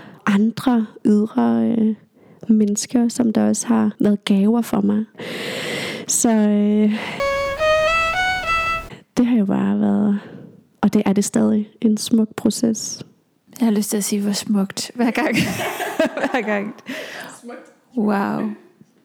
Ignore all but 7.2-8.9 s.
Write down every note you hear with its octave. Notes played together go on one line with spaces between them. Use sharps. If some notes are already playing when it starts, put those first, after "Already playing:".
Already playing: C#5
D#5
E5
F#5
E5